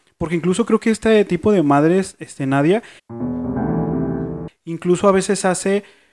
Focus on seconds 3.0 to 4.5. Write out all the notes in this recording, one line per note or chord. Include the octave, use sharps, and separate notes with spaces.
A#2
E1 B2
C2 C3
D3
D2 D#3
E2 E3
C3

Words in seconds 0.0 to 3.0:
porque incluso creo que este tipo de madres, este Nadia,